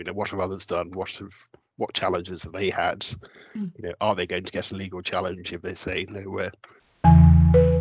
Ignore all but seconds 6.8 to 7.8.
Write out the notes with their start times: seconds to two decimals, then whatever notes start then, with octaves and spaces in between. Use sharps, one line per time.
7.04 E2 C#3 E3 G#5
7.54 B4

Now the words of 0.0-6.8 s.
You know, what have others done? What have what challenges have they had? Mm. You know, are they going to get a legal challenge if they say no, we're